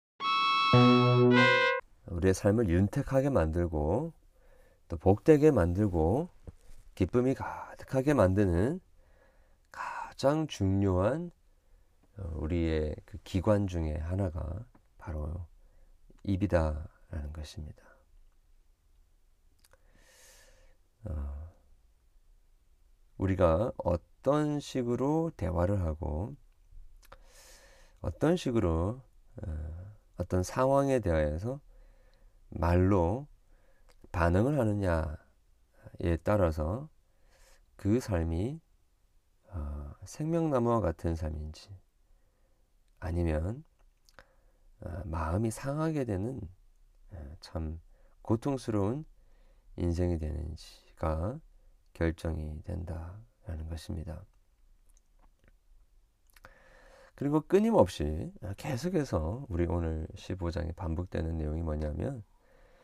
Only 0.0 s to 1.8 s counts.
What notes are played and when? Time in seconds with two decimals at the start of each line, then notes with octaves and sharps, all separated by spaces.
0.22 C#6 E6
0.73 B2
1.32 B4 C5